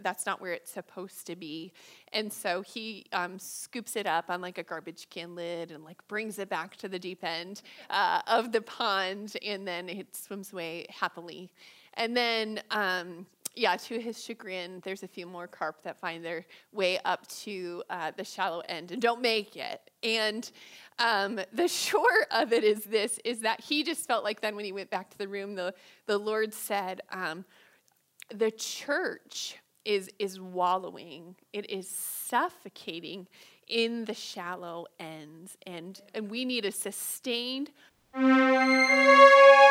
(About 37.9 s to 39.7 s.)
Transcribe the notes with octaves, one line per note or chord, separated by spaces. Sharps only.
C4
C7
C#5
G#5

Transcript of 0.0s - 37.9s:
That's not where it's supposed to be. And so he um, scoops it up on like a garbage can lid and like brings it back to the deep end uh, of the pond, and then it swims away happily. And then um, yeah, to his chagrin, there's a few more carp that find their way up to uh, the shallow end and don't make it. And um, the short of it is this: is that he just felt like then when he went back to the room, the the Lord said, um, "The church is is wallowing; it is suffocating in the shallow ends, and and we need a sustained,